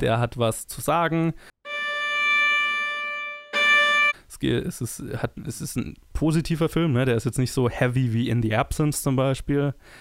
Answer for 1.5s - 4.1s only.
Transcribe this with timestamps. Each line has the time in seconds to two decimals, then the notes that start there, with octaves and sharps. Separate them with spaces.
1.67 D5
3.53 D5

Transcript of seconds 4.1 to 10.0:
Es, es, ist, hat, es ist ein positiver Film, ne? der ist jetzt nicht so heavy wie In the Absence zum Beispiel.